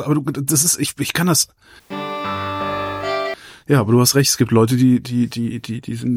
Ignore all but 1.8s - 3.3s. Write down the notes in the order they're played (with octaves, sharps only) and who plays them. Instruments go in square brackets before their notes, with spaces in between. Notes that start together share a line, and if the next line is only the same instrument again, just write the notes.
[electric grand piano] D3 G3 [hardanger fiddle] D4
[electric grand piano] G2 A5 E6
G1 G3 D5
[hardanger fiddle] G4 [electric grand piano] E5 F5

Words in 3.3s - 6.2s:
ja, aber du hast recht, es gibt Leute, die, die, die, die, die sind in